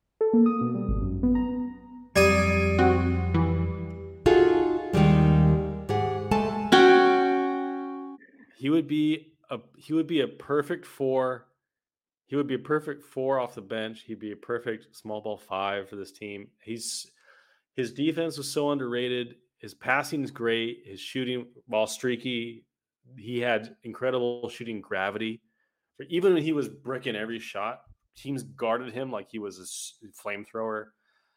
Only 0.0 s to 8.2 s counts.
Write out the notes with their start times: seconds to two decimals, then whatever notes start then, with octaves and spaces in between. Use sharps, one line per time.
0.21 A4
0.33 A#3
0.46 D#6
0.61 B2
0.75 G3
0.89 G#1
1.01 F#2
1.23 B3
1.35 A#5
2.16 F2 F#3 G3 D5 D#6 G#6
2.78 C4 F#4
3.34 E3
4.26 D#4 F4 F#4 G#4 A4
4.93 D#2 D#3 F3 G3 G#3
5.89 G#2 G4 G#4 F#5
6.31 G#3 A3 A4 G#5 A5
6.72 C#4 F#4 G5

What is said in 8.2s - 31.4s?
He would be a he would be a perfect four. He would be a perfect four off the bench. He'd be a perfect small ball five for this team. He's his defense was so underrated. His passing is great. His shooting, while streaky, he had incredible shooting gravity. Even when he was bricking every shot, teams guarded him like he was a flamethrower.